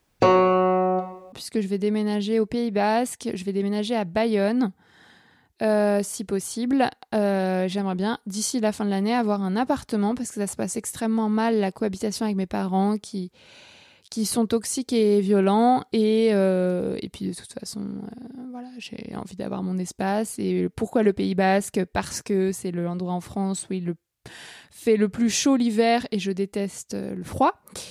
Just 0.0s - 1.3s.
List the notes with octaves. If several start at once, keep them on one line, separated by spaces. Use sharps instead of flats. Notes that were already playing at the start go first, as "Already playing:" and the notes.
F#3